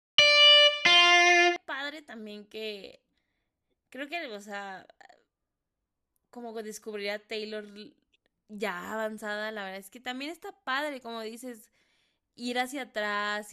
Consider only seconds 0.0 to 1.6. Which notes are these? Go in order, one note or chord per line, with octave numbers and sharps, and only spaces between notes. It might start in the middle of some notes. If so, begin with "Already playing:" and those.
D5
F4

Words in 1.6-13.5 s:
padre también que creo que, o sea, como que descubrir a Taylor ya avanzada, la verdad es que también está padre, como dices, ir hacia atrás